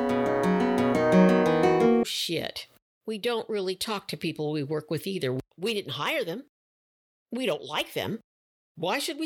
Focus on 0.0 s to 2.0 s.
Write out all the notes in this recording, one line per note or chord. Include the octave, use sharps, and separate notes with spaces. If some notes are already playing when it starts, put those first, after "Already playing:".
Already playing: C#3 B3
B2
D#4
F#3
B3
B2
D#3 D#4
F#3
B3
E3
F#4
A#3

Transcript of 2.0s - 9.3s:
shit. We don't really talk to people we work with either. We didn't hire them. We don't like them. Why should we